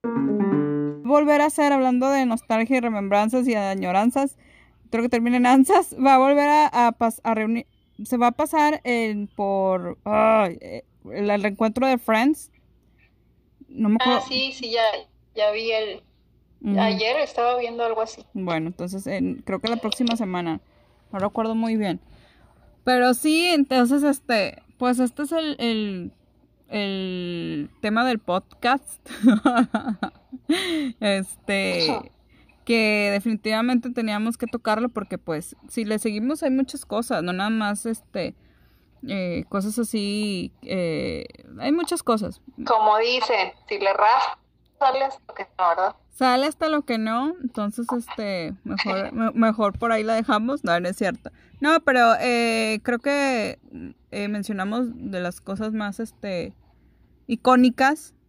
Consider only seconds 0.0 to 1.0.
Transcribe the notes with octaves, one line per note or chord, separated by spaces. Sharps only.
A#3
C#3
G#3
G3
D3